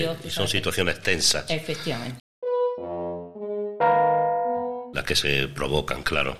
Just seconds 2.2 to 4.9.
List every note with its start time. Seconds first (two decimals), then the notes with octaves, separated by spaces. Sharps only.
2.43 B4
2.77 F2
3.35 G#3
3.80 D#3 B4 F5 A#5
4.45 B3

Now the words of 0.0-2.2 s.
son situaciones tensas. Efectivamente.